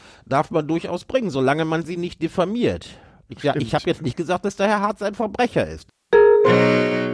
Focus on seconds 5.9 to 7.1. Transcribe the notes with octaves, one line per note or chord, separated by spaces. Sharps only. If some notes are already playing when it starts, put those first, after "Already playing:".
G#4 A#4
B2 F#3 D#4 C5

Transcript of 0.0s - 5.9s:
darf man durchaus bringen, solange man sie nicht diffamiert. Ich, ja, ich habe jetzt nicht gesagt, dass der Herr Harz ein Verbrecher ist.